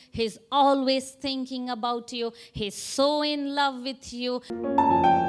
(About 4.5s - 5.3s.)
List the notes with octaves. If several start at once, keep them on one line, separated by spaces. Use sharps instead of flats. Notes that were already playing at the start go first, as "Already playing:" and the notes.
Already playing: A#3 F4
C#4
A5
F3 G#5
G5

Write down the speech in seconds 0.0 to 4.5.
He's always thinking about you, He's so in love with you.